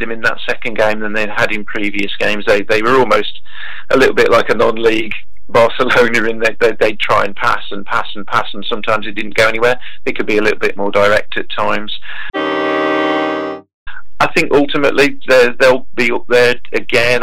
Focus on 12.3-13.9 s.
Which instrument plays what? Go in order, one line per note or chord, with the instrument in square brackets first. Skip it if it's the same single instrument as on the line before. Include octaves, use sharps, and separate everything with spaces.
[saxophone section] G2 D#3 C#4 D#4 G4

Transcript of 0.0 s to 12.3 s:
them in that second game than they'd had in previous games. They they were almost a little bit like a non-league Barcelona in that they, they'd try and pass and pass and pass, and sometimes it didn't go anywhere. They could be a little bit more direct at times.